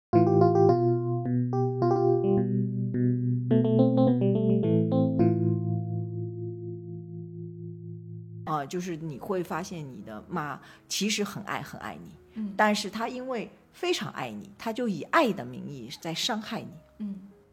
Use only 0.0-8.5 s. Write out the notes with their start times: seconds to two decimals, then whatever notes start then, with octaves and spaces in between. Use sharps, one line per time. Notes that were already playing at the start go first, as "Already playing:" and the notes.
0.13 A2 E3 F4
0.27 G4
0.41 F4
0.55 G4
0.69 B2 F4
1.26 B2
1.53 G4
1.82 B2 F4
1.91 G4
1.96 F4
2.24 G3
2.37 B2
2.94 B2
3.51 B2 A3
3.65 A3
3.79 C4
3.97 C4
4.07 B2 B3
4.21 G3
4.35 A3
4.50 G3
4.63 A2 E3 A3
4.92 C4
5.19 A2 E3 F4